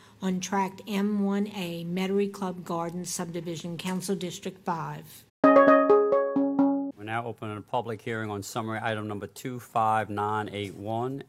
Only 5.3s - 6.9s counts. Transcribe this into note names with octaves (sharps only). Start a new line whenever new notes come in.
C#4 D#5
C#5
C#4 D#5
G#4
C#5
C#4
C#4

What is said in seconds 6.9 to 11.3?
We're now opening a public hearing on summary item number 25981.